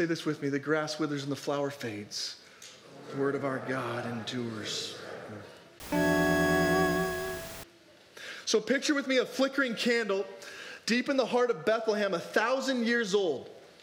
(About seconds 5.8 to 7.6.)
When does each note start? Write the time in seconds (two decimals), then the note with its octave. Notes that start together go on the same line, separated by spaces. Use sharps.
5.92 E2 F3 D4 F#4 E5 G#6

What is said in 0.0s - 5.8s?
this with me the grass withers and the flower fades word of our God endures.